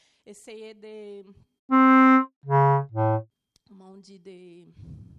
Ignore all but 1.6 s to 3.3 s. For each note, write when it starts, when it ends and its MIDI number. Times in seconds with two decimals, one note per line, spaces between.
1.71 2.17 60
2.46 2.78 49
2.92 3.16 45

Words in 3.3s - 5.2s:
comment on dit, de